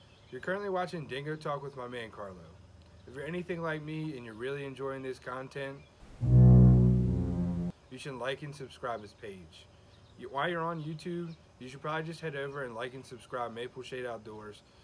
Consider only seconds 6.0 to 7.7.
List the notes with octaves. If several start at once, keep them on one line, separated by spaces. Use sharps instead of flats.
B1
F2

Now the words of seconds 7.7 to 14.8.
you should like and subscribe his page. You, while you're on YouTube, you should probably just head over and like and subscribe Maple Shade Outdoors.